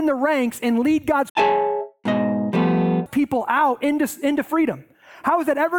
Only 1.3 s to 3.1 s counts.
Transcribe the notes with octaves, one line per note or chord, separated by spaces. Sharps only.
G#4 C#5 E5 G#5 A5
G#2 B2 D#5
F3 G3 A3 B3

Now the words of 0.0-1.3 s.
in the ranks and lead God's